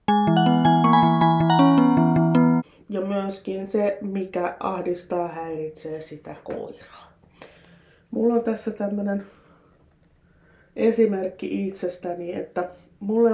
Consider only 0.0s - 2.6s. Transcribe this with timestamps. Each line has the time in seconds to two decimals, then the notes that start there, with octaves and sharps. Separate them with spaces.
0.08 G#3 G#5
0.27 E3
0.37 F#5
0.46 B3
0.65 E3 G#5
0.84 A#3 C#6
0.93 G#5 B5
1.03 E3
1.21 E3 G#5 B5
1.40 E3
1.50 F#5 A#5
1.59 C#4
1.78 B3
1.97 E3
2.16 E3
2.35 B3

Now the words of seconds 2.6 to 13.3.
Ja myöskin se, mikä ahdistaa, häiritsee sitä koiraa. Mulla on tässä tämmöinen esimerkki itsestäni, että mulle